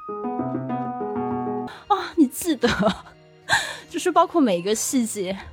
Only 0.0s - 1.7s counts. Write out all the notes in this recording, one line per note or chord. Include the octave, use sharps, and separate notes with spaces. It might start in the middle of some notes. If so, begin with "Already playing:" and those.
Already playing: D#6
G#3
B3
C3
C3
B3
B3
G#3
B2
B2
G#3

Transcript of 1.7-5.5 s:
啊，你记得？就是包括每一个细节。